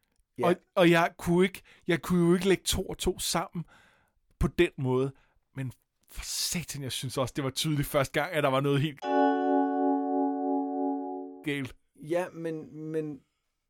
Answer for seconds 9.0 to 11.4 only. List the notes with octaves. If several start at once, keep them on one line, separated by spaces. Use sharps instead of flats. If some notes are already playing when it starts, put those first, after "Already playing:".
C#4 F#4 A4 D5 F#5 G#5